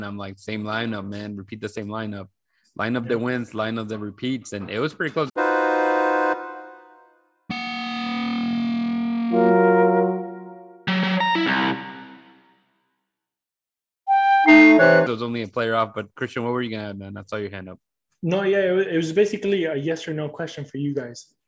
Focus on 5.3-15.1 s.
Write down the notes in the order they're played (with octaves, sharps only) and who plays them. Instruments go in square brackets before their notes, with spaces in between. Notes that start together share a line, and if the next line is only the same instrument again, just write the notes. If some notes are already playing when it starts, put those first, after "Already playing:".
[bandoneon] D#4 F4 F#4 B4 C5
[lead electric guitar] A#3 F#5
[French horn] F#3 [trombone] F4 [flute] A#4
[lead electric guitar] F#3
F#3
A#5
E4
C2
[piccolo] G5
[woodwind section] A3 D#4 [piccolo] C7
[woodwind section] C3 E3 C#5 [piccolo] F#6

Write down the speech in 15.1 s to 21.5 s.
It was only a player off. But Christian, what were you gonna add, man? I saw your hand up. No, yeah, it was basically a yes or no question for you guys.